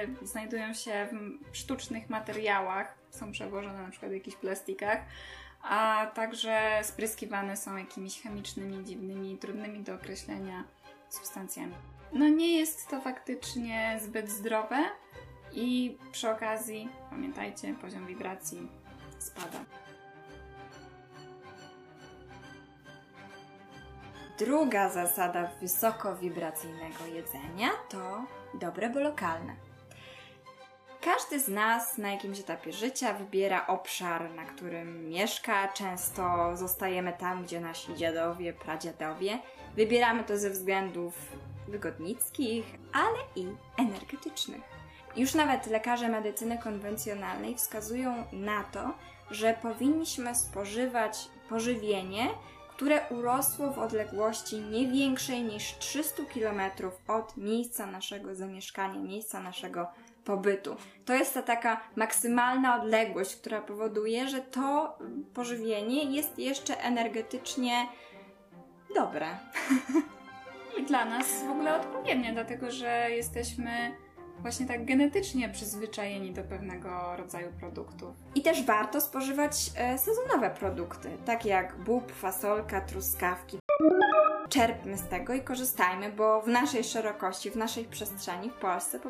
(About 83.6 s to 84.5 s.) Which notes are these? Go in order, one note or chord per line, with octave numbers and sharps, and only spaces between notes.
D5
D#4
F#4
G#5
D#5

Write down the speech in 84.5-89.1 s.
Czerpmy z tego i korzystajmy, bo w naszej szerokości, w naszej przestrzeni, w Polsce po